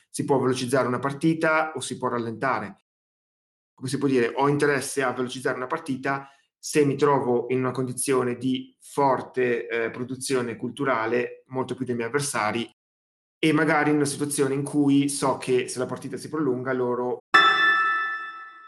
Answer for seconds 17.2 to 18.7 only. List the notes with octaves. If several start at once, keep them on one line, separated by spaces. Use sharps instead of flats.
E6 A6 B6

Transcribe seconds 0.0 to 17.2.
Si può velocizzare una partita o si può rallentare. Come si può dire, ho interesse a velocizzare una partita se mi trovo in una condizione di forte eh, produzione culturale, molto più dei miei avversari, e magari in una situazione in cui so che se la partita si prolunga loro